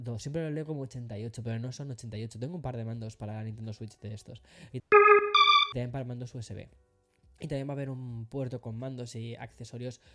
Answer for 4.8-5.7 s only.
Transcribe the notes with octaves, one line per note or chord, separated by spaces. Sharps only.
G#4
D6